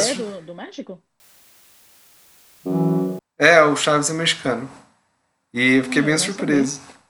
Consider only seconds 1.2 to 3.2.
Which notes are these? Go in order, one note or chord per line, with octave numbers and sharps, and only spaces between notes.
F#2 E3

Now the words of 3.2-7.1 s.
É, o Chaves é mexicano. E eu fiquei Ah, bem não surpreso.